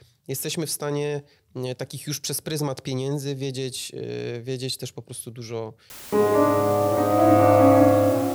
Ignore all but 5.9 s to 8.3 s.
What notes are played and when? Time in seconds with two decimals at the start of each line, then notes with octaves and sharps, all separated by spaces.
6.12 G#2 G#3
6.34 D4
6.89 A2
6.96 G#2 D#4
7.17 E4
7.28 D#4
7.39 D4
7.59 C#4
7.75 D4
7.81 C#4
8.10 A#2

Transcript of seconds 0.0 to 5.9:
jesteśmy w stanie nie, takich już przez pryzmat pieniędzy wiedzieć, e, wiedzieć też po prostu dużo,